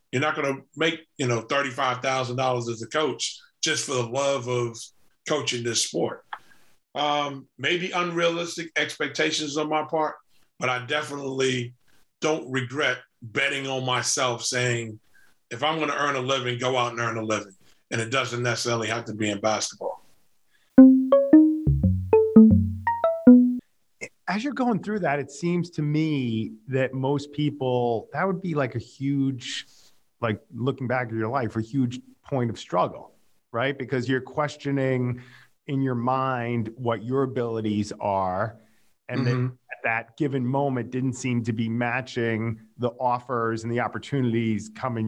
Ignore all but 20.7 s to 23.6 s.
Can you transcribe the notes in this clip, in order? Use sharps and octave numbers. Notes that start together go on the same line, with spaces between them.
C4
C#5
D#4
C#2
F#2
A4
A3
F#2
A#5
E5
B3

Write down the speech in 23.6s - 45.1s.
As you're going through that, it seems to me that most people, that would be like a huge, like looking back at your life, a huge point of struggle, right? Because you're questioning in your mind what your abilities are. And mm-hmm. then that given moment didn't seem to be matching the offers and the opportunities coming